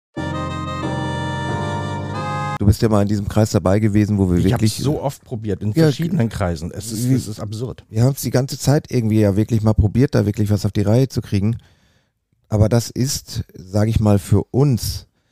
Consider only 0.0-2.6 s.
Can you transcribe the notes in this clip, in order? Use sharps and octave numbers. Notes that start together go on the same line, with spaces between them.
F1 F2 D#3 G3 A#4 D5
C5 D#5
C5 D#5
C5 D#5
F1 F2 D#3 G3 A#4 D5
G1 G2 D3 F3 G#3
A#4
G1 G2 D3 F3 G#3 G#4 C5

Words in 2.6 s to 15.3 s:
Du bist ja mal in diesem Kreis dabei gewesen, wo wir ich wirklich. Ich so oft probiert, in ja, verschiedenen Kreisen. Es ist, es ist absurd. Wir haben es die ganze Zeit irgendwie ja wirklich mal probiert, da wirklich was auf die Reihe zu kriegen. Aber das ist, sage ich mal, für uns,